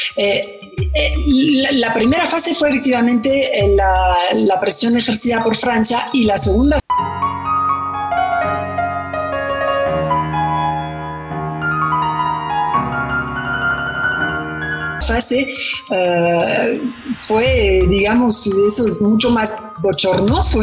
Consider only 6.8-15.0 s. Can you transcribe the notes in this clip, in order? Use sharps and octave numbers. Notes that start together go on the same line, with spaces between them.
B5
F#2 C#3 A#5
C#6
D#6
C#6
G#5
F5
F#5
F5
F#2 C#3 D#5
F5
D#5
C#5
C#5
D#5
C#5
D#2 D#3
B5
G#5
G#5
D#2 D#3
F6
D#6
C#6
B5
A#5
B5
A#5
G#5
C#2 B2 C#6
F6
F6
F6
F#6
F6
F#6
F6
F#6
F6
F#6
F6
F#6
F6
D#2 D#3 F#6
F6
G#6
F#6
F6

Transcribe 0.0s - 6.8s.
Eh, eh, la, primera fase fue efectivamente la, la, presión ejercida por Francia y la segunda